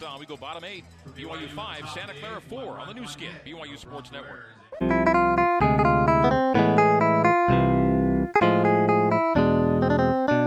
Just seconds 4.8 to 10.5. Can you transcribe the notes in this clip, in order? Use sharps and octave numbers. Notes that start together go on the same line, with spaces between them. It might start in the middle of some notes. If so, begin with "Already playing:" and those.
Already playing: C2 C3 F3
E4
E4
F4
F4
D2 C3 G#3 G#4
G#4
F4
E4
B3
C4
A2 E3 G#3 B3
G#4
E4
F4
C2 C3 E3
G#4
A2 F3 G#3 F4
G#4
G#4
E4
E2 B2 G#3 D4
C4
D4
C4
B2 D4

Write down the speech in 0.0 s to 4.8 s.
on. We go bottom eight. BYU five, Santa Clara four on the Nu Skin, BYU Sports Network.